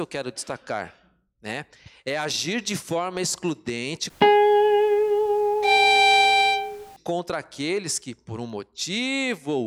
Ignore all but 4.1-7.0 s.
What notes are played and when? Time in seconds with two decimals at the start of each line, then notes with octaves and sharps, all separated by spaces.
4.22 G#4
5.65 G5